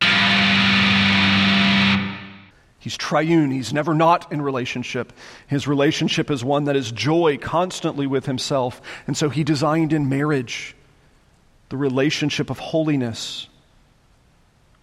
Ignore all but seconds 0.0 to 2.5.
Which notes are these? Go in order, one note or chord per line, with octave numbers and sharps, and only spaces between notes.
G2 F3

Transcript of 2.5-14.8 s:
He's triune. He's never not in relationship. His relationship is one that is joy constantly with himself. And so he designed in marriage the relationship of holiness